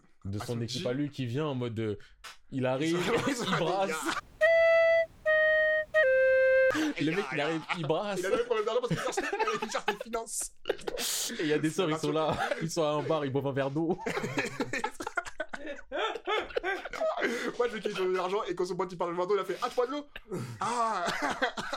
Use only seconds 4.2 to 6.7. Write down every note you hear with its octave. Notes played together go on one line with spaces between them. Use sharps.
D#5
E5
D#5
D#5
C5